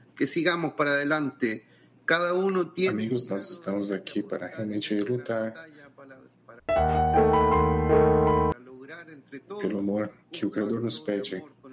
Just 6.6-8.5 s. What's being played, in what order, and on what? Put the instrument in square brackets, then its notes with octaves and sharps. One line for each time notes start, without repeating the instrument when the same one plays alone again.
[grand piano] E5
D#2 F#5
F#5
D#3 A3 G5
B5
D#2 C6
D#3 A3
B5